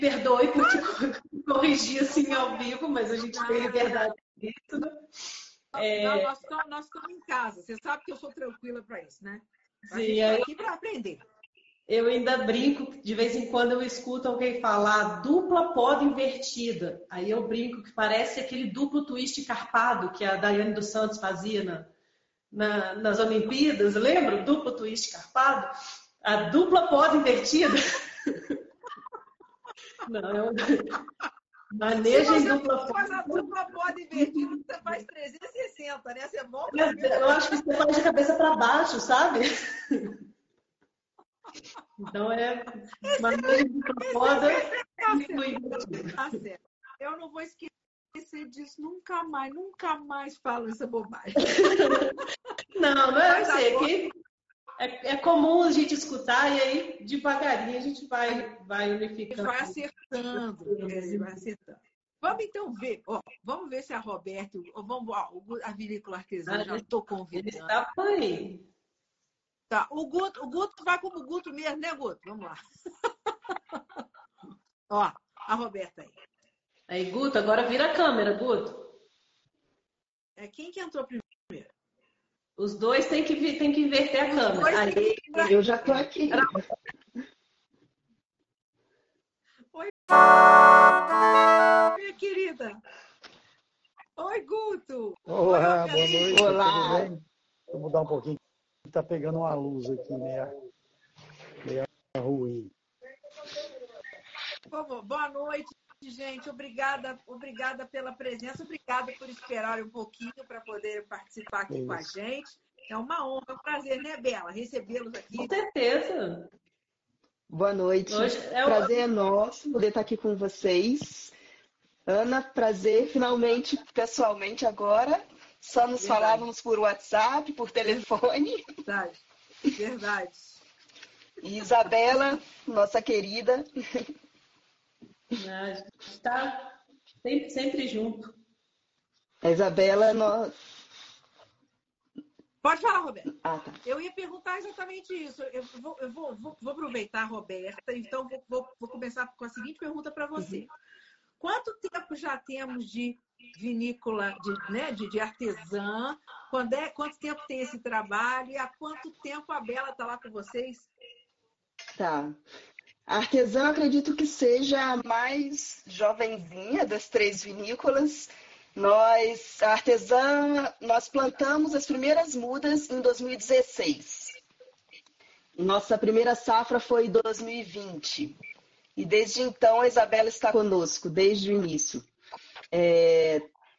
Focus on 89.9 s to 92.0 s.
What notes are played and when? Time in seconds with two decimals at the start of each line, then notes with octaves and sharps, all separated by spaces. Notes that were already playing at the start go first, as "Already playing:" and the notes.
90.10 F#3 A3 D4 F#4
91.09 A3 E4
91.21 A4
91.34 C#5
91.46 E5
91.58 F#5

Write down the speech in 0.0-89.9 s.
perdoe por te corrigir assim ao vivo, mas a gente tem liberdade disso, né? É... Não, nós, estamos, nós estamos em casa, você sabe que eu sou tranquila para isso, né? Sim, tá aqui para aprender. Eu ainda brinco, de vez em quando eu escuto alguém falar dupla poda invertida. Aí eu brinco que parece aquele duplo twist carpado que a Daiane dos Santos fazia na, na, nas Olimpíadas. Lembra? Duplo twist carpado? A dupla poda invertida. Não, eu, Manejo em dupla faz a dupla borda invertida, você faz 360, né? Você volta. Eu acho que você faz de cabeça para baixo, sabe? Então é dupla borda. Tá certo. Eu não vou esquecer disso nunca mais, nunca mais falo essa bobagem. Não, não é assim, que é, é, comum a gente escutar e aí devagarinho a gente vai, vai unificando. Vai acertando, é, vai acertando. Vamos então ver, ó, vamos ver se a Roberta, vamos, ó, a vinícola artesã, já estou convidando. Ele está por aí. Tá, o Guto, o Guto vai como o Guto mesmo, né, Guto? Vamos lá. ó, a Roberta aí. Aí, Guto, agora vira a câmera, Guto. É quem que entrou primeiro? Os dois têm que, têm que inverter a câmera. Aí, eu já estou aqui. Oi,